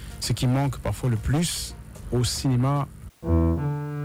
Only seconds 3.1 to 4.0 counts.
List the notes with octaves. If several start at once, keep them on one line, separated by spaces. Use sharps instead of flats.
E2
D3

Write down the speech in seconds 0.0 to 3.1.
ce qui manque parfois le plus au cinéma,